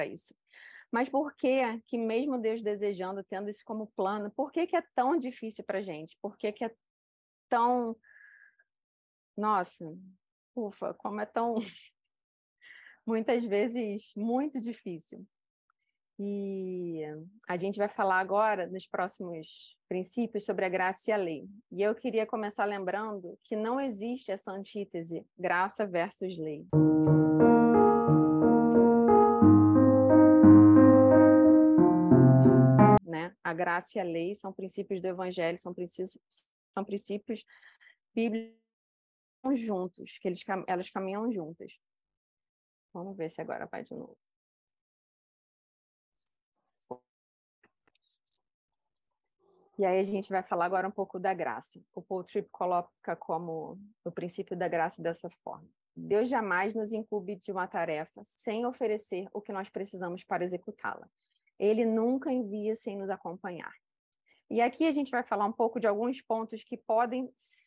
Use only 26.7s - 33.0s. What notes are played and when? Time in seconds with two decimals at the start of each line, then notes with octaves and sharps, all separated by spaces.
26.73 D#3
27.07 D#3
27.40 A#3
27.74 G#4
28.07 D#3
28.42 A#3
28.75 A#3
29.08 G#4
29.42 G#2
29.75 C4
30.09 D#4
30.43 G#2
30.76 C4
31.11 D#4
31.44 D#4
31.78 F3
32.11 C3
32.45 C3
32.79 G#3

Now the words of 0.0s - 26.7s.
isso. Mas por que que mesmo Deus desejando, tendo isso como plano, por que que é tão difícil para a gente? Por que que é tão... Nossa, ufa, como é tão, muitas vezes, muito difícil. E a gente vai falar agora, nos próximos princípios, sobre a graça e a lei. E eu queria começar lembrando que não existe essa antítese, graça versus lei.